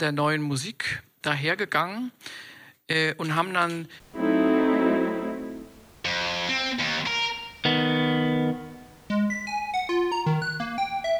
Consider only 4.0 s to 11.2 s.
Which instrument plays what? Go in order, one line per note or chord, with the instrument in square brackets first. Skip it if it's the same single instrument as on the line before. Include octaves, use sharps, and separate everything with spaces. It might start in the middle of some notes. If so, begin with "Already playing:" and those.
[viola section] F#3 A3 C4 D#4 E4
[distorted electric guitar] F2
C4
D#2
A#4
[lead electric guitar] D#3 B3
[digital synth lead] G#3
B6
G#5
F#5
F4
A#5
D#3
F#6
A#3
G5
E5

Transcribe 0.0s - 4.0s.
der neuen Musik dahergegangen äh, und haben dann